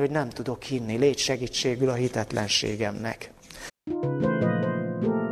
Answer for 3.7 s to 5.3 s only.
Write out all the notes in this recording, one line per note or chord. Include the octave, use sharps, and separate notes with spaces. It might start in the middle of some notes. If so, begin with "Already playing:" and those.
D#4 F4
C#3 B4
E3 A3 B4 C5
A#2 F3 A3 F4 B4 D#5
C5
A3 A#3 G4 A4 A#4